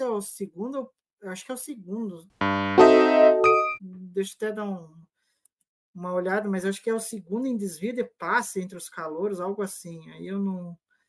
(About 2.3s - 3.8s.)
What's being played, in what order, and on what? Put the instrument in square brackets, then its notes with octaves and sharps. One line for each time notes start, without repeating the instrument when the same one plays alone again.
[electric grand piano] G2
[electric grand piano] C4 D#4 E5 [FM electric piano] F#4 A4 D#5
[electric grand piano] D#6 D7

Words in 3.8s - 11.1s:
deixa eu até dar um, uma olhada, mas acho que é o segundo em desvio de passe entre os calouros, algo assim. Aí eu não.